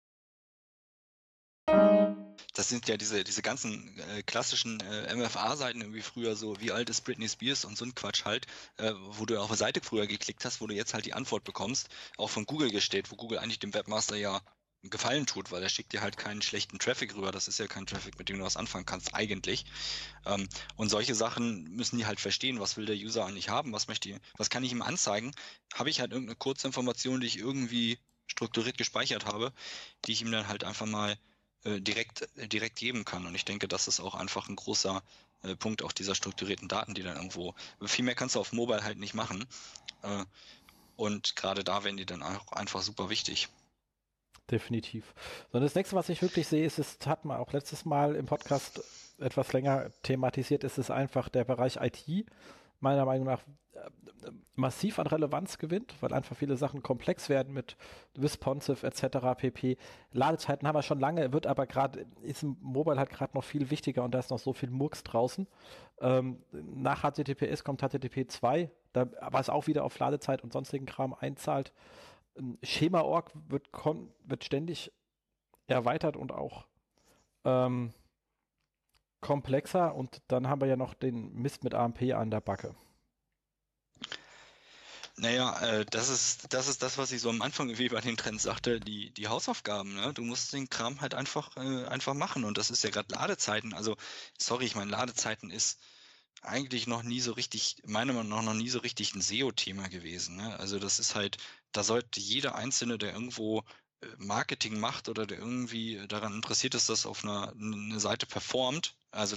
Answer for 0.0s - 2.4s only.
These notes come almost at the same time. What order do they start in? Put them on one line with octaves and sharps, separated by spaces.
D#4 G3 G#3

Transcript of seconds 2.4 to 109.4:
das sind ja diese, diese ganzen äh, klassischen äh, MFA-Seiten irgendwie früher so, wie alt ist Britney Spears und so ein Quatsch halt, äh, wo du auf eine Seite früher geklickt hast, wo du jetzt halt die Antwort bekommst, auch von Google gestellt, wo Google eigentlich dem Webmaster ja Gefallen tut, weil er schickt dir halt keinen schlechten Traffic rüber. Das ist ja kein Traffic, mit dem du was anfangen kannst, eigentlich. Ähm, und solche Sachen müssen die halt verstehen. Was will der User eigentlich haben? Was möchte was kann ich ihm anzeigen? Habe ich halt irgendeine Kurzinformation, die ich irgendwie strukturiert gespeichert habe, die ich ihm dann halt einfach mal äh, direkt, direkt geben kann. Und ich denke, das ist auch einfach ein großer äh, Punkt auch dieser strukturierten Daten, die dann irgendwo, viel mehr kannst du auf Mobile halt nicht machen. Äh, und gerade da werden die dann auch einfach super wichtig. Definitiv. So, das nächste, was ich wirklich sehe, ist, es hat man auch letztes Mal im Podcast etwas länger thematisiert, ist es einfach der Bereich IT meiner Meinung nach äh, massiv an Relevanz gewinnt, weil einfach viele Sachen komplex werden mit responsive etc. pp. Ladezeiten haben wir schon lange, wird aber gerade, ist im Mobile halt gerade noch viel wichtiger und da ist noch so viel Murks draußen. Ähm, nach HTTPS kommt HTTP 2, da, was auch wieder auf Ladezeit und sonstigen Kram einzahlt. Ähm, Schema.org wird, wird ständig erweitert und auch ähm, komplexer und dann haben wir ja noch den Mist mit AMP an der Backe. Naja, äh, das ist das ist das, was ich so am Anfang wie bei den Trends sagte, die die Hausaufgaben. Ne? Du musst den Kram halt einfach äh, einfach machen und das ist ja gerade Ladezeiten. Also sorry, ich meine Ladezeiten ist eigentlich noch nie so richtig, meiner Meinung nach noch nie so richtig ein SEO-Thema gewesen. Ne? Also das ist halt, da sollte jeder Einzelne, der irgendwo Marketing macht oder der irgendwie daran interessiert ist, dass auf einer eine Seite performt, also